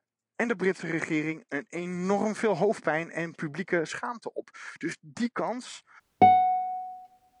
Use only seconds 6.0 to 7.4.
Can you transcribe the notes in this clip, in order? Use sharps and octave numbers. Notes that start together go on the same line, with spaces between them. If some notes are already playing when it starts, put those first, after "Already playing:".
F#5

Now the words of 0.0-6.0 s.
en de Britse regering een enorm veel hoofdpijn en publieke schaamte op. Dus die kans